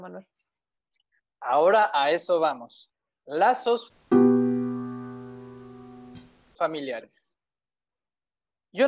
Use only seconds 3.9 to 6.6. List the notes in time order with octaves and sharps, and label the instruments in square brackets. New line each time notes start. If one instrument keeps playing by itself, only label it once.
[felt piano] B2 B3 F#4 G4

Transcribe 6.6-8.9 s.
familiares. Yo